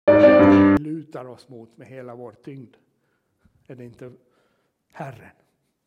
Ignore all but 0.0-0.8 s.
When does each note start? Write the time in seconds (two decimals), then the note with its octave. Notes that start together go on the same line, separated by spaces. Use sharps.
0.08 G#2 D5
0.23 C4 D5
0.39 G2